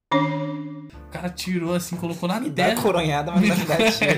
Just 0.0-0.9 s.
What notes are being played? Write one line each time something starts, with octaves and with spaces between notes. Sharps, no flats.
D#3 C#4 D4 C#5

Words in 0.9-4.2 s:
O cara tirou assim, colocou na Me dá testa. a coronhada, mas não dá tiro.